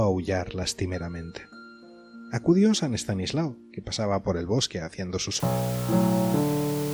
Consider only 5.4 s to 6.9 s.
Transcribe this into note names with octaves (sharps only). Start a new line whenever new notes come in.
B1
A2 F#3
D3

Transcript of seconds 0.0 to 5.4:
aullar lastimeramente. Acudió San Estanislao, que pasaba por el bosque haciendo sus